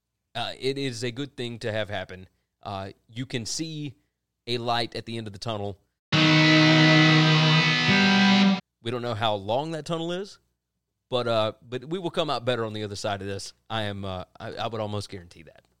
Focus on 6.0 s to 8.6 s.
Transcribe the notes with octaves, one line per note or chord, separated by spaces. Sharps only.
D#3 F#3 B3
G3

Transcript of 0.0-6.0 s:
uh, it is a good thing to have happen. Uh, you can see a light at the end of the tunnel.